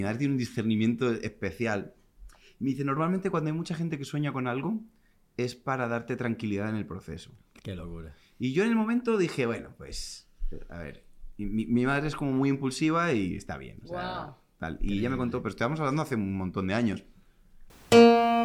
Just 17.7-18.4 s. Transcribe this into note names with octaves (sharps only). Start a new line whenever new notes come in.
A#3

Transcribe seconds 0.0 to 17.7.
madre tiene un discernimiento especial. Me dice, normalmente cuando hay mucha gente que sueña con algo, es para darte tranquilidad en el proceso. Qué locura. Y yo en el momento dije, bueno, pues, a ver, y mi, mi madre es como muy impulsiva y está bien. o sea, Guau. tal. Y ella me contó, pero estábamos hablando hace un montón de años.